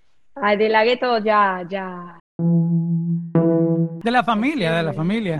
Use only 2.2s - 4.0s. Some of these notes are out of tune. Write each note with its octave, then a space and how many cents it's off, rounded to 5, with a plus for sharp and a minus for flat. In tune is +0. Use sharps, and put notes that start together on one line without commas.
E3 +30
E3 +5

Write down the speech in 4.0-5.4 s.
De la familia, de la familia.